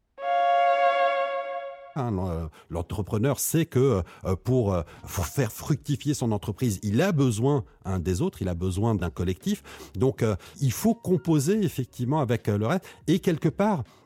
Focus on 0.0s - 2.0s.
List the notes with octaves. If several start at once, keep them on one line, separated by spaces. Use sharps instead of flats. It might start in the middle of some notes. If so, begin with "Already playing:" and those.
C#5 F5